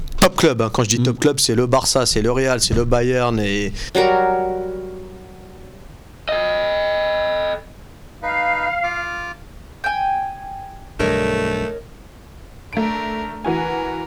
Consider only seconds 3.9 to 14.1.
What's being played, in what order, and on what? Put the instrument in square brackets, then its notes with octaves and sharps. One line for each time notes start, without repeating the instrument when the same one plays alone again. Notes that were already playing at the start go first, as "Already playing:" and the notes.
[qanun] F#3 G3 F#4 A#4
[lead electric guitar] A4 D#5
[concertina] D#4 B4 [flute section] F5
[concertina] F4 D6 F6
[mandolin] G5 G#5
[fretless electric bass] B1 G2 D3 [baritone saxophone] A3 [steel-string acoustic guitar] A#4 C#5 D#5
[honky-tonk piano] A3 D7 [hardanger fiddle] D4 A#4
[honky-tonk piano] E3 F#4 G#5 [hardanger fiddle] A#4 B4